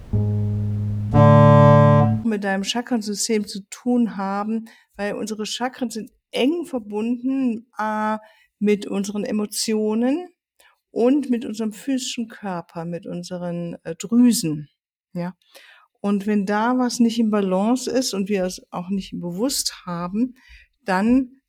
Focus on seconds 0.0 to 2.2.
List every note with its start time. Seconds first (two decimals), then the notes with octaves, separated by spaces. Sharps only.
0.13 G#2
1.13 A2 D3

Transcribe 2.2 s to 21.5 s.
mit deinem Chakrensystem zu tun haben, weil unsere Chakren sind eng verbunden äh, mit unseren Emotionen und mit unserem physischen Körper, mit unseren äh, Drüsen. Ja. Und wenn da was nicht im Balance ist und wir es auch nicht bewusst haben, dann